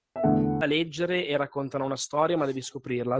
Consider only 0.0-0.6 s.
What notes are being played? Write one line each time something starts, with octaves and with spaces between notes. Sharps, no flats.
E5
E2 D3 A3 F#5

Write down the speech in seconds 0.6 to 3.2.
a leggere e raccontano una storia, ma devi scoprirla.